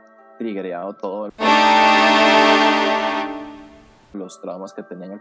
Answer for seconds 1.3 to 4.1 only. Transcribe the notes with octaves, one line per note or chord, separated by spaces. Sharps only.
A3 D4 D#4 G4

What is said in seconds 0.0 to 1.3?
triggereado todos